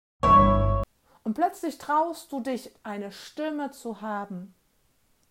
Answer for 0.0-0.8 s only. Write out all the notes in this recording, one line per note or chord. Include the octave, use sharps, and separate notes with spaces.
G1 G3 E4 C#5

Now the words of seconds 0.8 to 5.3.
Und plötzlich traust du dich, eine Stimme zu haben.